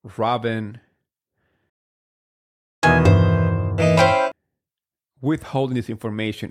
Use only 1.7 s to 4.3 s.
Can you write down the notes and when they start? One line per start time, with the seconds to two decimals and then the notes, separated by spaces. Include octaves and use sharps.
2.83 E2 B2 D#3 E3 G#5
3.05 G2 C5
3.78 E3 A#3 D#4
3.97 C#4 E4 C5 F5 G5 B5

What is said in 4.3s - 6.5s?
withholding this information